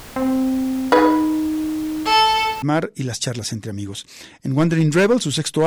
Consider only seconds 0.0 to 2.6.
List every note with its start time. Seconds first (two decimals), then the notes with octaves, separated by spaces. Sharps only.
0.16 C4
0.92 D#4 G#4 B4
2.06 A4